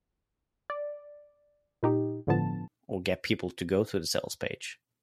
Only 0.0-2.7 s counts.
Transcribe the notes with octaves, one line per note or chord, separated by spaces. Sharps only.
D5
A#2 D#4 G4
G1 A2 D3 F3 B3 A5